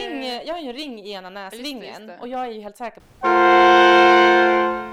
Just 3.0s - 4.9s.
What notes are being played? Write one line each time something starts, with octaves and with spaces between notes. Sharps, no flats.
A3 F4 A#4 C5 F#5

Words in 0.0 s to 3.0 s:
ut. ring, jag har ju en ring i ena det. och jag är ju helt säker